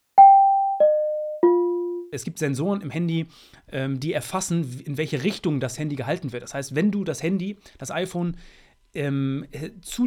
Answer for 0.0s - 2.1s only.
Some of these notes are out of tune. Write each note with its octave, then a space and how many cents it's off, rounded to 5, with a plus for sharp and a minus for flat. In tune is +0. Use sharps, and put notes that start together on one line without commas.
G5 +0
D#5 -40
F4 +5